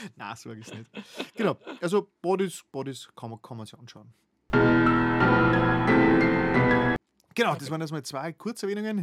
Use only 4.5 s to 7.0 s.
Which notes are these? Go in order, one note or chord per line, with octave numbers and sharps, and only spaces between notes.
E2 B2 G#3 F6
E6
B1 A2 F3 B3 F6
G#6
E2 C3 F3 A3 C4 B6
C7
C2 B2 B3 B6
G#6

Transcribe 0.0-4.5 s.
Na, so ist nicht. Genau, also Bodies, Bodies kann man, kann man sich anschauen.